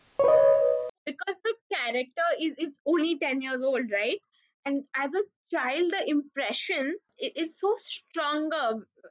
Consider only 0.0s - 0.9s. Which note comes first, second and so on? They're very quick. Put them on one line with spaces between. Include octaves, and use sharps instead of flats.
C#5 B4 D#5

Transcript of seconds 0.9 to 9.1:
because the character is, is only 10 years old, right? And as a child, the impression is so stronger,